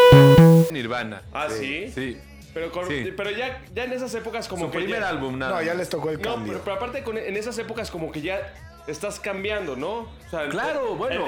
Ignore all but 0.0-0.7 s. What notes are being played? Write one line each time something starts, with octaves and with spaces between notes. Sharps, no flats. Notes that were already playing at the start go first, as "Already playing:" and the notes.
Already playing: B4
C#3
E3